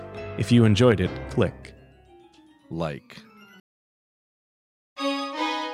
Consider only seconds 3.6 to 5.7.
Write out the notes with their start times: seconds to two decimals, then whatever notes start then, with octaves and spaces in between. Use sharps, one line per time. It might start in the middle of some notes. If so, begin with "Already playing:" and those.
4.98 C#4 C#5 D#6
5.37 D#4 B4 G#5